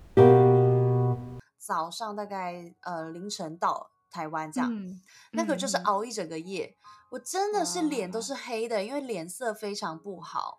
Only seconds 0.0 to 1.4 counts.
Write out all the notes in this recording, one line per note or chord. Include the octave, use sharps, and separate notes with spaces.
B2 A#3 G4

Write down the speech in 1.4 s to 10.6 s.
早上大概呃凌晨到台湾这样，那个就是熬一整个夜，我真的是脸都是黑的，因为脸色非常不好。